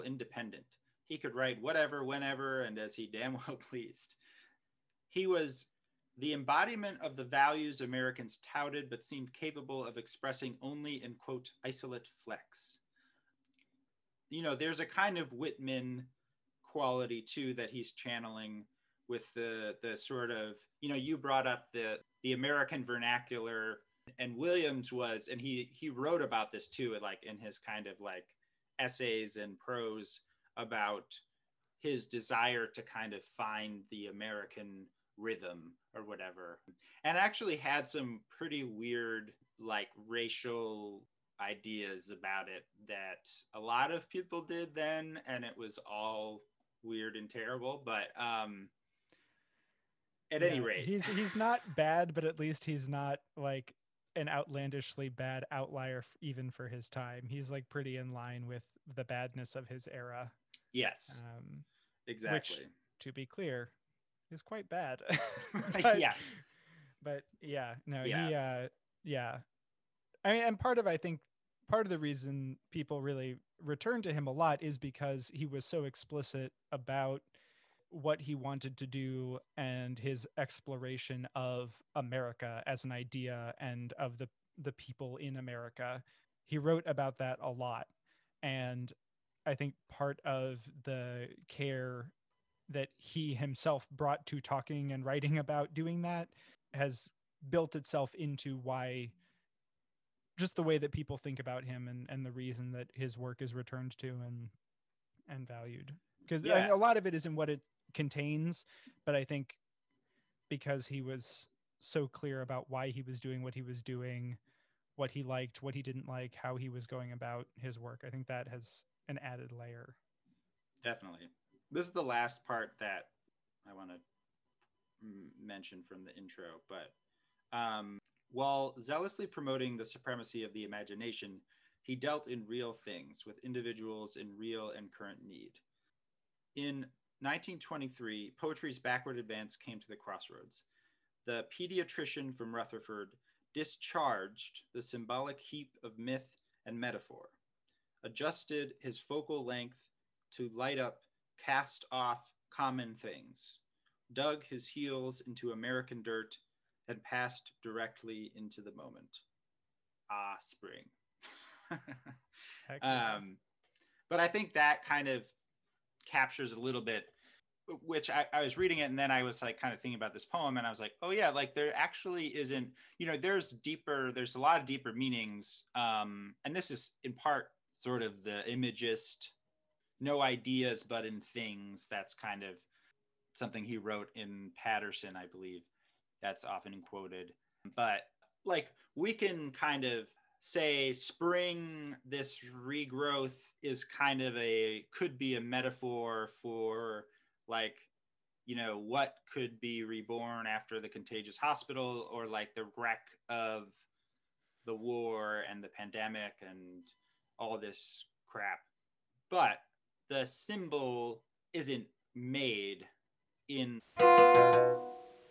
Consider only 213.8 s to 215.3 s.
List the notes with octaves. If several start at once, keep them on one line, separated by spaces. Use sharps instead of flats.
B3 F4
B3
B2
B2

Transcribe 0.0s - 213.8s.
independent. He could write whatever whenever and as he damn well pleased. He was the embodiment of the values americans touted but seemed capable of expressing only in quote isolate flecks you know, there's a kind of Whitman quality too that he's channeling with the the sort of you know you brought up the the American vernacular and Williams was and he he wrote about this too like in his kind of like essays and prose about his desire to kind of find the American rhythm or whatever. And actually had some pretty weird like racial ideas about it that a lot of people did then and it was all weird and terrible but um at any rate he's he's not bad, but at least he's not like an outlandishly bad outlier even for his time. He's like pretty in line with the badness of his era. yes Um, exactly to be clear, is quite bad. But- yeah but yeah, no, Yeah. he uh yeah. I mean, and part of I think part of the reason people really return to him a lot is because he was so explicit about what he wanted to do and his exploration of America as an idea and of the the people in America. He wrote about that a lot. And I think part of the care that he himself brought to talking and writing about doing that has built itself into why just the way that people think about him and, and the reason that his work is returned to and and valued because Yeah. a lot of it is in what it contains but i think because he was so clear about why he was doing what he was doing what he liked what he didn't like how he was going about his work i think that has an added layer. Definitely. This is the last part that i want to mention from the intro but um, while zealously promoting the supremacy of the imagination he dealt in real things with individuals in real and current need. In 1923 poetry's backward advance came to the crossroads the pediatrician from rutherford discharged the symbolic heap of myth and metaphor adjusted his focal length to light up cast off common things, dug his heels into American dirt, and passed directly into the moment. Ah, spring. Um, but I think that kind of captures a little bit, which I, I was reading it and then I was like kind of thinking about this poem and I was like, oh yeah, like there actually isn't, you know, there's deeper, there's a lot of deeper meanings. Um, and this is in part sort of the imagist, no ideas, but in things. That's kind of something he wrote in Paterson, I believe. That's often quoted. But like we can kind of say spring this regrowth is kind of a could be a metaphor for like you know what could be reborn after the contagious hospital or like the wreck of the war and the pandemic and all this crap. But the symbol isn't made in